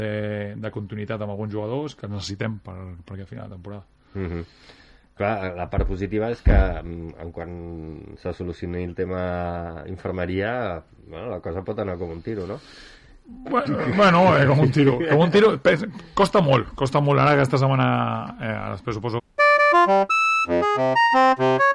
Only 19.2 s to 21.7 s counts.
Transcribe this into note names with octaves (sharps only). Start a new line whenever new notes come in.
D5
D5
F4
G3
E6
F2
G#4
C3
A#5
C4
C3
C#5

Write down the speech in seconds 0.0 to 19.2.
de, de continuïtat amb alguns jugadors que necessitem per, per aquest final de temporada. Uh -huh. Clar, la part positiva és que en quan se solucioni el tema infermeria, bueno, la cosa pot anar com un tiro, no? Bueno, bueno eh, com un tiro. Com un tiro costa molt, costa molt. Ara aquesta setmana, eh, després suposo